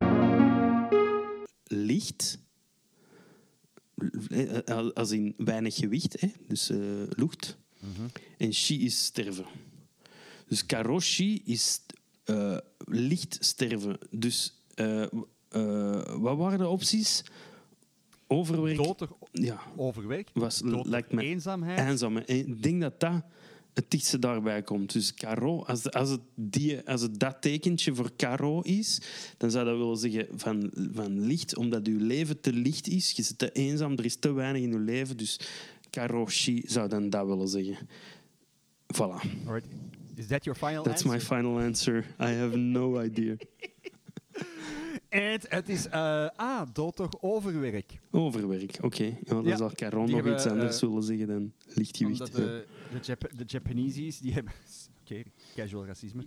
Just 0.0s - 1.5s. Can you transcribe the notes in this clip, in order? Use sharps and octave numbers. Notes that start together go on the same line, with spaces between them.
F#2 A#2 A#3
G#3
A#3
C#4
A#3
G#4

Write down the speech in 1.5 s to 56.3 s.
licht. Eh, Als in weinig gewicht, hè? dus eh, lucht. Mhm. En shi is sterven. Dus karoshi is eh, licht sterven. Dus eh, eh, wat waren de opties? Overwerk. dood Ja, overwerk, was, lijkt me eenzaamheid. eenzaam. En ik denk dat dat het dichtste daarbij komt. Dus karo, als, als, het die, als het dat tekentje voor karo is, dan zou dat willen zeggen van, van licht, omdat je leven te licht is. Je zit te eenzaam, er is te weinig in je leven. Dus karoshi zou dan dat willen zeggen. Voilà. Alright. Is that your final That's my final answer. I have no idea. Het is eh A, dood door overwerk. Overwerk, oké. Ja, dan Ja, zal Caron nog hebben, iets anders eh, willen zeggen dan lichtgewicht. Omdat de, de, Jap de Japanese's, die hebben... Oké, casual racisme.